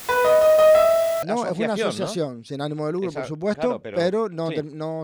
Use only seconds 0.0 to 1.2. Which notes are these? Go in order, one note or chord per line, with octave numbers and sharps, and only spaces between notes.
B4
D#5
D#5
D#5
E5